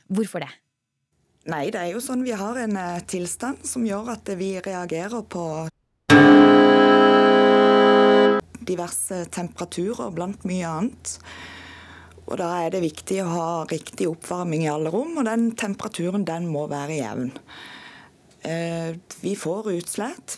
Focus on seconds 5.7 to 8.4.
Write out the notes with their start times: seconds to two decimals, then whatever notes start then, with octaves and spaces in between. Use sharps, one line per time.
6.10 D3 G#3 C4 E4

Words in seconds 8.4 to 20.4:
diverse temperaturer blant mye annet. Og Da er det viktig å ha riktig oppvarming i alle rom, og den temperaturen den må være jevn. Vi får utslett.